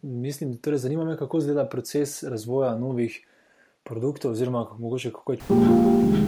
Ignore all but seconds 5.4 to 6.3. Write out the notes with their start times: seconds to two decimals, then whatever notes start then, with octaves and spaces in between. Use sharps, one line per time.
5.49 A#1 A#2 G#3 G4
5.67 F4
5.84 G4
6.01 F1 D#3 G#3